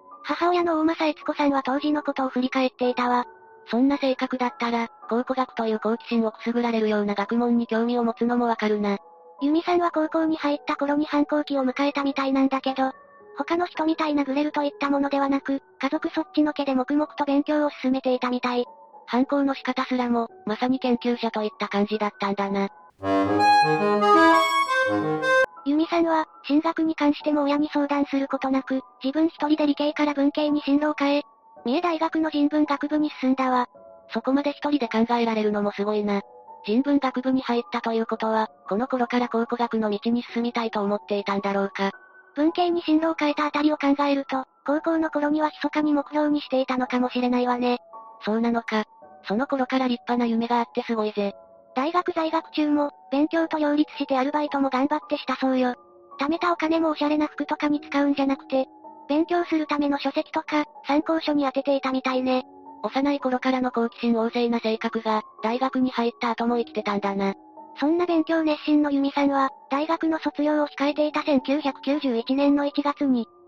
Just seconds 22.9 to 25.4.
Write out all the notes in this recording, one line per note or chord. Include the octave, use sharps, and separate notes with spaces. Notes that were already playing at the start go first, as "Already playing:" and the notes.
G2
G#2
G#5
D#3
G#3
G#4
E4
C#6
C5
G#2
D#3
C5